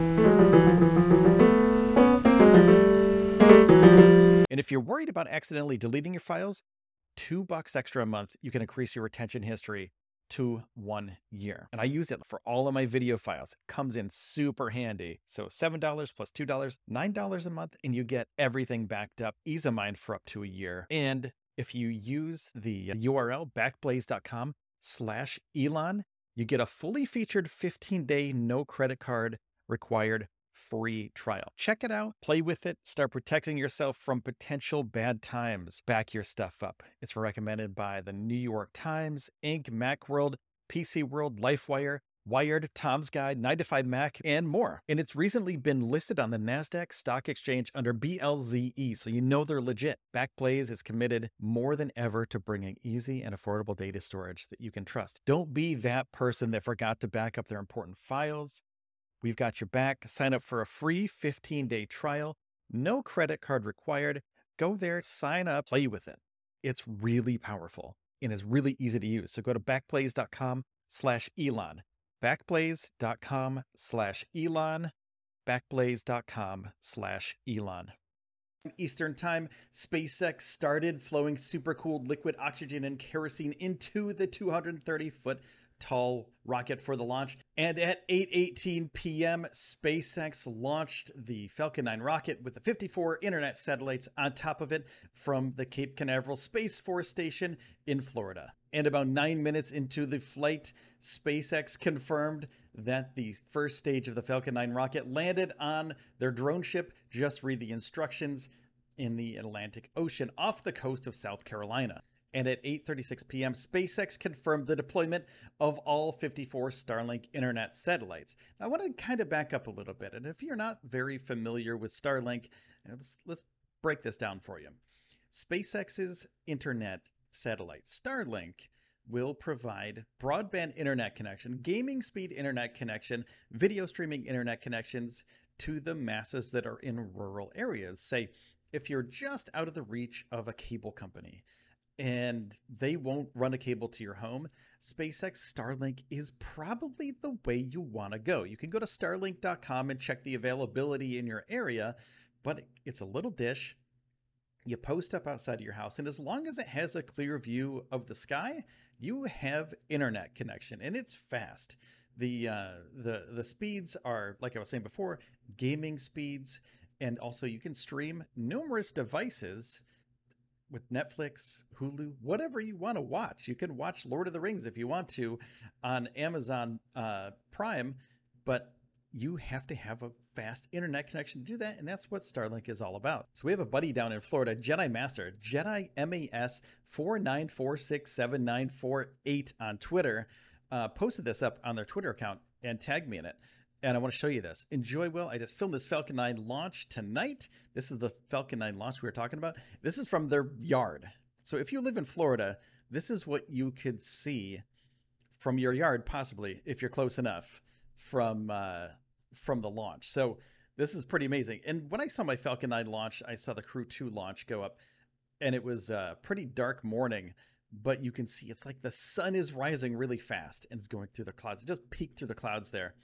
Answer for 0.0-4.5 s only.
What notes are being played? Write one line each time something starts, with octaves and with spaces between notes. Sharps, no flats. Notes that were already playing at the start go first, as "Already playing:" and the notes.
Already playing: E3
A3
F#3 G#3
F3 G3
E3 F#3
F3
F3
E3
F3
E3 F#3
F3 G3
A3 B3
B3 C#4
A#3 C4
F#3 G#3
F3 G3
G3 A3
G#3 A#3
G3 A3
E3 F#3
F3 G3
F#3
F3 G3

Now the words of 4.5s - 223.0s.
And if you're worried about accidentally deleting your files, two bucks extra a month, you can increase your retention history to one year. And I use it for all of my video files. It comes in super handy. So $7 plus $2, $9 a month, and you get everything backed up, ease of mind for up to a year. And if you use the URL backblaze.com slash Elon, you get a fully featured 15 day no credit card required free trial. Check it out, play with it, start protecting yourself from potential bad times. Back your stuff up. It's recommended by the New York Times, Inc., Macworld, PC World, LifeWire, Wired, Tom's Guide, 9 to 5 Mac, and more. And it's recently been listed on the NASDAQ Stock Exchange under BLZE, so you know they're legit. Backblaze is committed more than ever to bringing easy and affordable data storage that you can trust. Don't be that person that forgot to back up their important files. We've got your back. Sign up for a free 15 day trial, no credit card required. Go there, sign up, play with it. It's really powerful and is really easy to use. So go to backblaze.com slash Elon backblaze.com slash Elon, backblaze.com slash Elon. Eastern Time, SpaceX started flowing supercooled liquid oxygen and kerosene into the 230 foot tall rocket for the launch. And at 8:18 p.m., SpaceX launched the Falcon 9 rocket with the 54 internet satellites on top of it from the Cape Canaveral Space Force Station in Florida. And about nine minutes into the flight, SpaceX confirmed that the first stage of the Falcon 9 rocket landed on their drone ship. Just read the instructions in the Atlantic Ocean off the coast of South Carolina and at 8:36 p.m., SpaceX confirmed the deployment of all 54 Starlink internet satellites. Now, I want to kind of back up a little bit, and if you're not very familiar with Starlink, let's, let's break this down for you. SpaceX's internet satellite, Starlink, will provide broadband internet connection, gaming speed internet connection, video streaming internet connections to the masses that are in rural areas. Say, if you're just out of the reach of a cable company, and they won't run a cable to your home, SpaceX Starlink is probably the way you want to go. You can go to starlink.com and check the availability in your area, but it's a little dish. You post up outside of your house, and as long as it has a clear view of the sky, you have internet connection, and it's fast. The uh, the the speeds are like I was saying before, gaming speeds, and also you can stream numerous devices with Netflix, Hulu, whatever you want to watch. You can watch Lord of the Rings if you want to on Amazon uh, Prime, but you have to have a fast internet connection to do that, and that's what Starlink is all about. So we have a buddy down in Florida, Jedi Master, Jedi MAS 49467948 on Twitter, uh, posted this up on their Twitter account and tagged me in it and I want to show you this. Enjoy well. I just filmed this Falcon 9 launch tonight. This is the Falcon 9 launch we were talking about. This is from their yard. So if you live in Florida, this is what you could see from your yard, possibly if you're close enough from uh, from the launch. So this is pretty amazing. And when I saw my Falcon 9 launch, I saw the Crew 2 launch go up, and it was a pretty dark morning. But you can see it's like the sun is rising really fast and it's going through the clouds. It just peeked through the clouds there